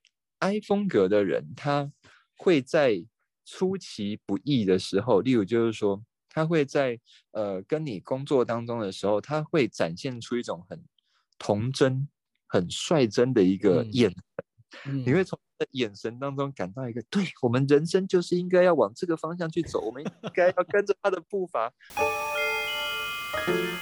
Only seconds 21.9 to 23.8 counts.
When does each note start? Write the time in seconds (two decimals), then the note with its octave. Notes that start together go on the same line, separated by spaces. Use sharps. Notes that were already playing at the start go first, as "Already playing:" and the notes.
21.97 A4 D5 G#5 D6 D#7
22.35 F6 C7
22.67 F#7
23.33 D#5 G#6
23.47 F3 F#3 A3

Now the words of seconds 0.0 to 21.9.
I 风格的人，他 会在出其不意的时候，例如就是说，他会在呃跟你工作当中的时候，他会展现出一种很童真、很率真的一个眼神。嗯，你会从他的眼神当中感到一个，对，我们人生就是应该要往这个方向去走，我们应该要跟着他的步伐